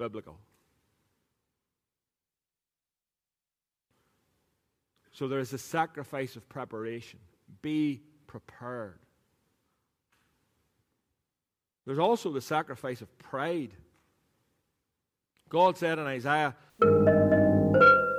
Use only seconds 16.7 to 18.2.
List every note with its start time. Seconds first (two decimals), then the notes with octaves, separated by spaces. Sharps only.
16.82 G#1 G2 D#3 G#3 A#4
17.07 D#5
17.32 D#5
17.74 C5
17.81 B4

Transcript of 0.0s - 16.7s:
biblical. So there is a sacrifice of preparation. Be prepared. There's also the sacrifice of pride. God said in Isaiah